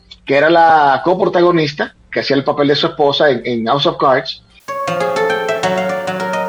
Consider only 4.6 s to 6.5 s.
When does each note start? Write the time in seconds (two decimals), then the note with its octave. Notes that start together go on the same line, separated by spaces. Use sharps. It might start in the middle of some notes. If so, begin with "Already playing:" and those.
4.68 C#5
4.87 F3
5.00 G#4
5.16 A4
5.30 G5
5.48 E5
5.63 F#3
5.77 F5
5.89 D5
6.07 F#3
6.20 A#4
6.33 D#5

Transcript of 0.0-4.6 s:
que era la coprotagonista, que hacía el papel de su esposa en, House of Cards,